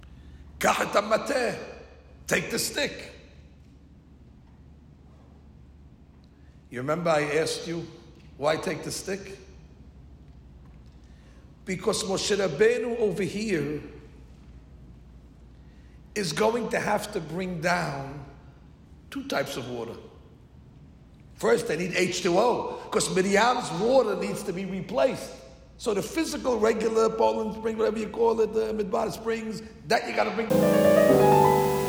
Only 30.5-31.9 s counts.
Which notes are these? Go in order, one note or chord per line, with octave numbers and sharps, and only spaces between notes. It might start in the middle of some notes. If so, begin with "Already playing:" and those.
Already playing: F#2 D#3 G#3 B3 C5
D5
C#5
D5
D#5
D2 D3 G3 B3
G#5
A5
B5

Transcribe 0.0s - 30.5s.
Take the stick. You remember I asked you why take the stick? Because Moshe Rabbeinu over here is going to have to bring down two types of water. First, they need H2O because Miriam's water needs to be replaced. So the physical, regular Poland spring, whatever you call it, uh, the Midbar springs, that you got to bring